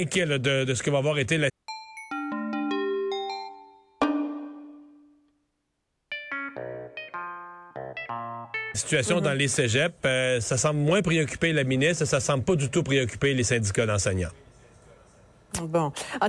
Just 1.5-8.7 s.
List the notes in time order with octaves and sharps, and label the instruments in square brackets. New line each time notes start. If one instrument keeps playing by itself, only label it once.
[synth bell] A5
C#7
D4
A3
D4
G4
G5
A5
[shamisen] D4 D#4
[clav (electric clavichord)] D5
C#4
B1
D#5
F3
C2
E5
A#2
A4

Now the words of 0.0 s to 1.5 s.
inquiet de, ce que va avoir été la